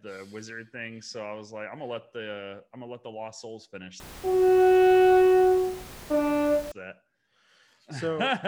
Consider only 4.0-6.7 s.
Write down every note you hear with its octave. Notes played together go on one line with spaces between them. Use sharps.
F#4
D4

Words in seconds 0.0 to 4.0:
the wizard thing? So I was like, I'm gonna let the I'm gonna let the Lost Souls finish